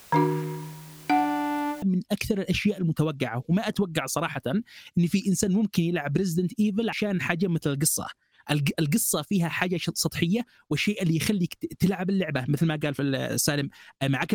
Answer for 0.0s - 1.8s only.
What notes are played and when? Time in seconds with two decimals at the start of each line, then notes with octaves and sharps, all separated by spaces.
0.12 D#3 D4 F#4
1.10 D4 F#5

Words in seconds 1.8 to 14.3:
من أكثر الأشياء المتوقعة وما أتوقع صراحة إن في إنسان ممكن يلعب Resident Evil عشان حاجة مثل القصة. القصة فيها حاجة سطحية والشيء اللي يخليك تلعب اللعبة مثل ما قال في سالم. معك